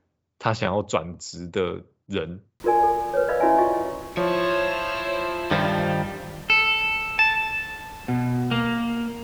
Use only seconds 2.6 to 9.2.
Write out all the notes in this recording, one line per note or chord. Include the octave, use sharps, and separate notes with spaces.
F4 F#4 A#4 D5 G#5
A4
B4 C#5
D5 D#5 F5 B5 E6
C#4 E4 F#4 C#5 E5 G#5
F4 F#4 D#5 G5 C#6
F3 E4 C5 C#5
G2 D#3 F3 G3
A4
A5
B2
A#3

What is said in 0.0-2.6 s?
他想要转职的人，